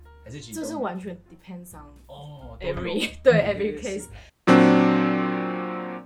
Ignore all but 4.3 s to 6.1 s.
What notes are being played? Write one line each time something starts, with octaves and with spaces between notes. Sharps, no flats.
A#2 F#3 C4 D4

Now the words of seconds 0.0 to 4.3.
还是其实这是完全 depends on 哦 every 对 every case，